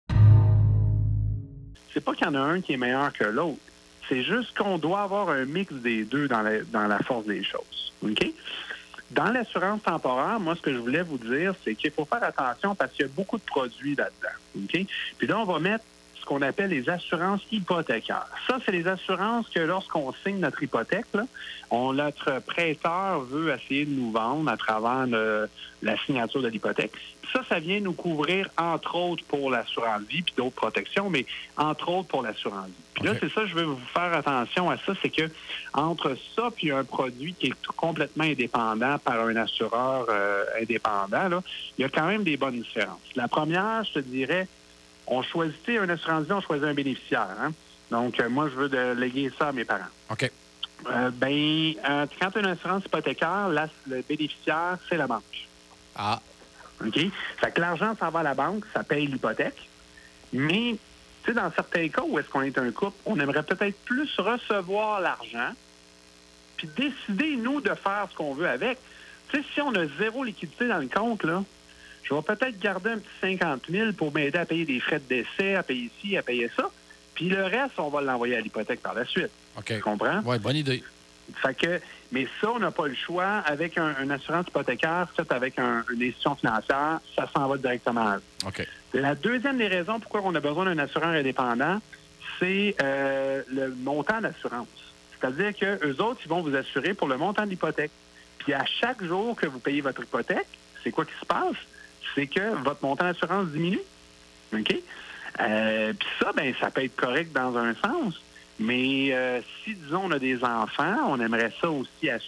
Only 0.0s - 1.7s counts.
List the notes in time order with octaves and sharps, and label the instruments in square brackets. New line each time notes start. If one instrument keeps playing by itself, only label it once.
[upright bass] G#1 C#3